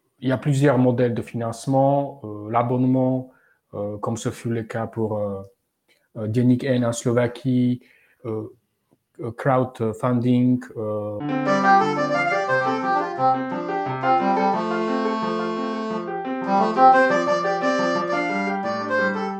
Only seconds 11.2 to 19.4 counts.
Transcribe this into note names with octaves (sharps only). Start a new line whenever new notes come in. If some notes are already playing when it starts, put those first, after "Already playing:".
Already playing: D3
C4
G3 D5
F4 G4
D3 A4
C4 D5
D5
F3 F5
F5
G4 D5
C3 C5
G4
C4 A4
F3 G4
D4
F4 G4
C3 C4
C4
F3 D4
G4
C3
C4 F4
G3 C4
G3 A4
F3 A3
F4
C4
A4
F3
F4
C4
A4
F3
G4
C4
F3 G3
F3 A3
C4 G4
C4 C5
F3 D5
F3 D5
G4 D5
C4 D5
F3
F3
D5
D4 F5
G3
G4
A2 D5
D4
C5
G3
G4 A4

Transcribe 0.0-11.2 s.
il y a plusieurs modèles de financement, l'abonnement, comme ce fut le cas pour Dienik N en Slovaquie, crowdfunding,